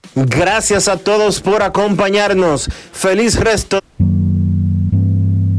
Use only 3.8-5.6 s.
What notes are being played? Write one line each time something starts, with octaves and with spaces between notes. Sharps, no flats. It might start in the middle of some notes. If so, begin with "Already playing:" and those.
F#2 D#3 F#3 A#3
G2 E3 A3 C4